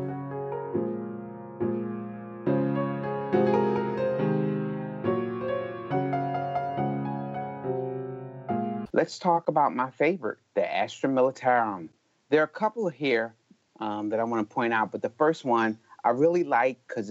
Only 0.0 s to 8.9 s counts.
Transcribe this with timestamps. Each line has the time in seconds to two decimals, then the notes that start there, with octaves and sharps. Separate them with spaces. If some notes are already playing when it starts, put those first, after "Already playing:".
Already playing: C#3 F#3 C#5
0.08 F#4
0.31 G#4
0.52 A#4
0.73 A#2 F3 G#3
1.60 A#2 F3 G#3
2.46 C#3 F3 G#3 C5
2.75 C#5
3.03 G#4
3.33 C3 F3 G#3 F#4
3.47 G#4
3.54 A#4
3.76 A#4
3.97 C5
4.18 C3 D#3 G#3
5.04 A#2 F#3 C#5
5.41 C5
5.48 C#5
5.90 C#3 F#3 F#5
6.13 F5
6.34 F5
6.55 F5
6.77 C#3 F3 G#3 F#5
7.05 G#5
7.34 F#5
7.64 C3 F#3
8.49 A#2 G#3 F5